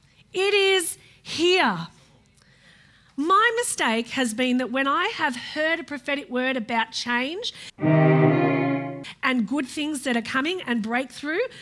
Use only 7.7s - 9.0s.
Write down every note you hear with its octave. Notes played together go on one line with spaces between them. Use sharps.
C3 D#3 D#4 G4
C#4 F4